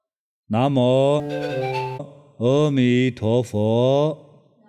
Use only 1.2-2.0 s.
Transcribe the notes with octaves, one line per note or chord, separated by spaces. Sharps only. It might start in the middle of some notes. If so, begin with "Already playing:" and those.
Already playing: D3
C5
B4
C3 C5
G5
A5